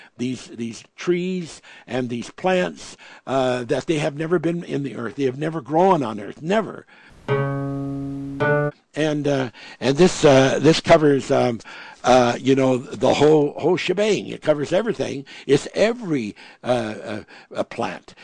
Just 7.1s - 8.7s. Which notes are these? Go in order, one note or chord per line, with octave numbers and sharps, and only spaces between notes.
C#3
D3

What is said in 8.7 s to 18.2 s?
and uh, and this uh, this covers um, uh, you know the whole whole shebang. It covers everything. It's every uh, uh, plant.